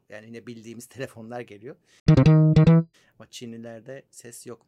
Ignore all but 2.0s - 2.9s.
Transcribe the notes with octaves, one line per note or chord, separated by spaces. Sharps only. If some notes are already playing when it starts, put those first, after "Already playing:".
D#3
C3
D#3
D#3
E3